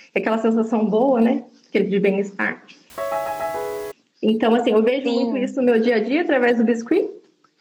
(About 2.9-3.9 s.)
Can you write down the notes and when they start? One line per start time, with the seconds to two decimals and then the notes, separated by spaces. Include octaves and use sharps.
2.98 C#5 E5
3.12 E5 G#5
3.26 E5 G#5
3.40 E5 G#5
3.54 G#4 B4